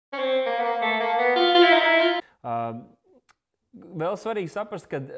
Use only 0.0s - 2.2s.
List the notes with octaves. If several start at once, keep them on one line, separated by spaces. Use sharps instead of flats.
C#4
C4
A#3
B3
A#3
A3
A#3
B3
F4
F4
E4
D#4
E4
F4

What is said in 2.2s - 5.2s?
Uh, vēl svarīgi saprast, ka